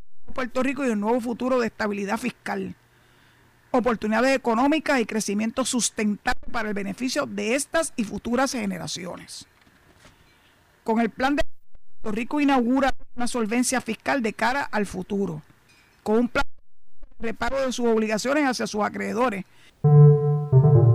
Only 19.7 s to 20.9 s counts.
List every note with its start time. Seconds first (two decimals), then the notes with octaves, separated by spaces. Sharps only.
19.84 D3
20.52 C3
20.63 D3
20.75 A#2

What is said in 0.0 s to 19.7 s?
Puerto Rico y un nuevo futuro de estabilidad fiscal, oportunidades económicas y crecimiento sustentable para el beneficio de estas y futuras generaciones. Con el plan de Puerto Rico inaugura una solvencia fiscal de cara al futuro, con un plan de reparo de sus obligaciones hacia sus acreedores,